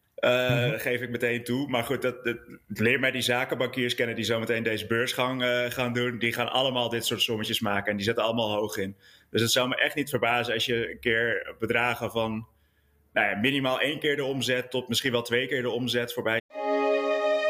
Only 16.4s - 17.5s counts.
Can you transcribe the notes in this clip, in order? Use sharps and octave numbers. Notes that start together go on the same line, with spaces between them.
C#4 G#4 D#5